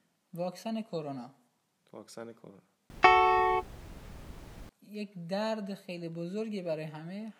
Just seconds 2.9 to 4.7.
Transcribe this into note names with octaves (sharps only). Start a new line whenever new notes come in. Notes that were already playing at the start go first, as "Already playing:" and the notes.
F#4 A4